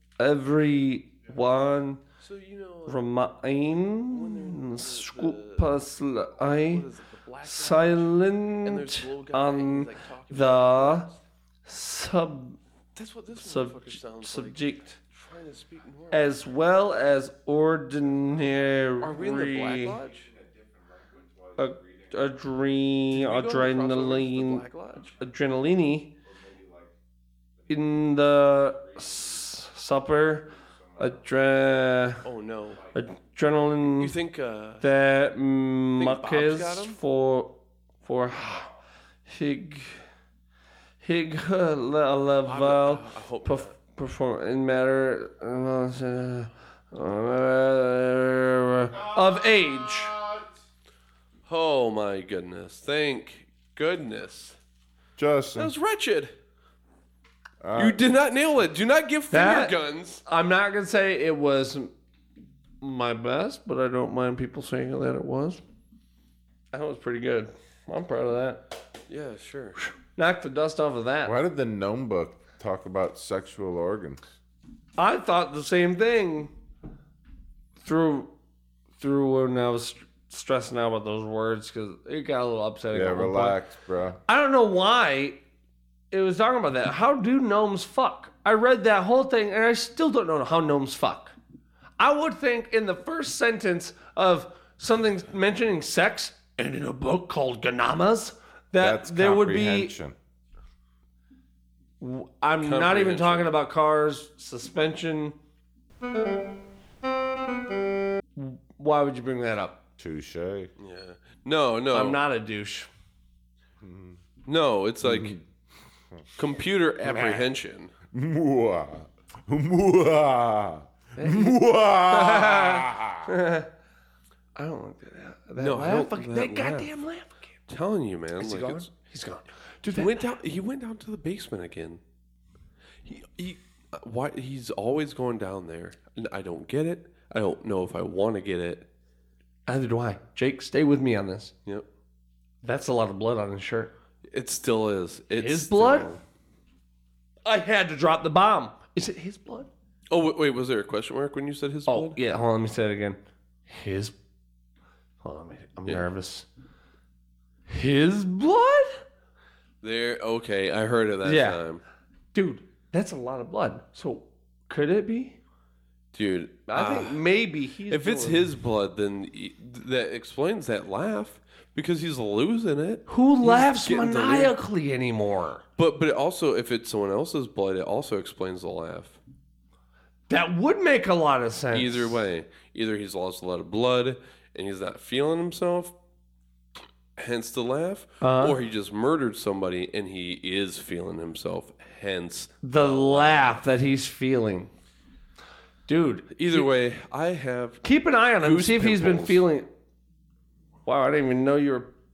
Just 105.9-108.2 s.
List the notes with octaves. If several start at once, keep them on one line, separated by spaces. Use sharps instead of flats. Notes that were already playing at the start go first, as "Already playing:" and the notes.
B3
A3
G3
C4
C4
B3
G3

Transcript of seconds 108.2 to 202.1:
Why would you bring that up? Touche. Yeah. No, no. I'm not a douche. No, it's like computer apprehension. Mwah. Mwah. Mwah. I don't like that. that No, I laugh don't- again. that That laugh. goddamn laugh again. telling you, man. Is he like gone? it's- He's gone. Dude, he went down. He went down to the basement again. He, he, uh, why? He's always going down there. And I don't get it. I don't know if I want to get it. Neither do I. Jake, stay with me on this. Yep. That's a lot of blood on his shirt. It still is. It's His still- blood? I had to drop the bomb. Is it his blood? Oh wait, wait, was there a question mark when you said his Oh, blood? yeah. Hold on. Let me say it again. His. Hold on. let me- I'm nervous. His blood? There. Okay, I heard it that Yeah. time, Dude, that's a lot of blood. So, could it be? dude. I ah, think maybe he's. if it's doing- his blood, then he- that explains that laugh because he's losing it. Who laughs getting delirious. maniacally anymore? But but it also, if it's someone else's blood, it also explains the laugh. That would make a lot of sense. Either way, either he's lost a lot of blood and he's not feeling himself, hence the laugh, Uh-huh. or he just murdered somebody and he is feeling himself, hence. the laugh that he's feeling. Dude, Either way, I have. keep an eye on him. See if he's been feeling. Wow, I didn't even know you were